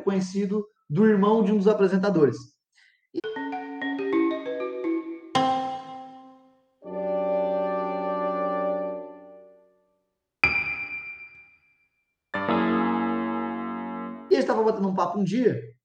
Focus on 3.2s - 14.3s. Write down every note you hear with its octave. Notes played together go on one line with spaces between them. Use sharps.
A4
C#4
F#5
C#4
G4
E4
D#5
B4
F#4
E4
C4
F#2 D4 G4 D5
D7
G2 D5 A6
F#2 A#3 E4 G#4